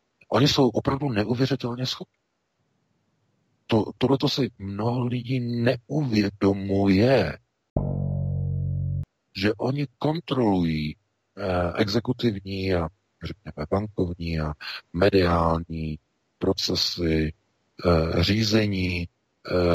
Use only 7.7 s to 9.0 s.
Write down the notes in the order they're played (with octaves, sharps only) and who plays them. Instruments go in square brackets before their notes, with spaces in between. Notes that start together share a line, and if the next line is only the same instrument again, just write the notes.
[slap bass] F#1